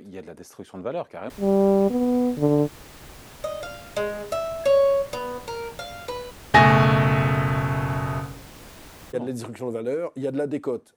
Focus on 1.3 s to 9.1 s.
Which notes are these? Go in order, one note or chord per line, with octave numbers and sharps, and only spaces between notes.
G3
B3
D3
D#5
F5
G#3
E5
C#5
B3
A#4
F5
B4
F#1 B2 A3 G#5 A#6